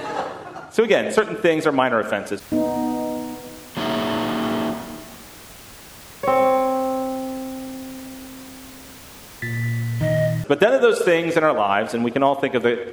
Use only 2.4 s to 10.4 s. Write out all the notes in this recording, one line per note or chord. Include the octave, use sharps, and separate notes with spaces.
B3 D#4
F#3 A#3 C#4 D#4 G#4 E5
C4 C#5
A#2 A6 B6
D#3 D#5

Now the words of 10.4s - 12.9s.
But then of those things in our lives, and we can all think of the